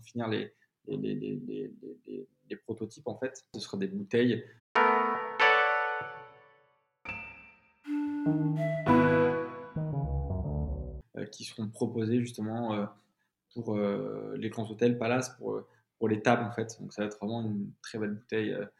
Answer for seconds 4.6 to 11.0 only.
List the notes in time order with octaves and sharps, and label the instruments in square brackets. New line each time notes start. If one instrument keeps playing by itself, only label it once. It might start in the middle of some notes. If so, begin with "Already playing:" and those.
[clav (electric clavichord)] A3 B3 A#4
A4 B4 C#5 D5 F#5
[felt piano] D7 E7
[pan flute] D4
[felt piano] D#3
[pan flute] E5
[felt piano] G#1 B5 [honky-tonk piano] B2 B3 E4 [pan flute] B4
[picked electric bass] D#3
C#3
C#2
F#2
D2
B1